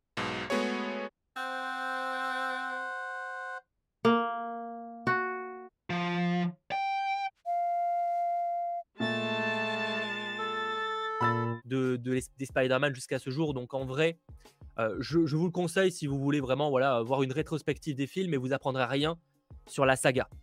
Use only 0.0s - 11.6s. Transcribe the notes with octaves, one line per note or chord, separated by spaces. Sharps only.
B1 G#2 B2
G#3 A3 B3 F#4 G#4 C#5
C4 C5 F#5
A#3
F#4
F3
G5
F5
A#2 G#3 A3 A5 A6
A4
A#2 B5 E6 A6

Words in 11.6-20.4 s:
de, de les- des Spider-Man jusqu'à ce jour. Donc en vrai, euh, je, je vous le conseille si vous voulez vraiment voilà, voir une rétrospective des films et vous apprendrez rien sur la saga.